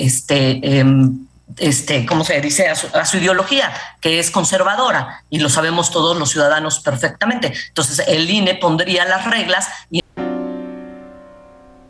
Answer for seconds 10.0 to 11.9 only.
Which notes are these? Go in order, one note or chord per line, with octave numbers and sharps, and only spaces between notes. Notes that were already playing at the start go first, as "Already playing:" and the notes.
F#3 C4 D4 F4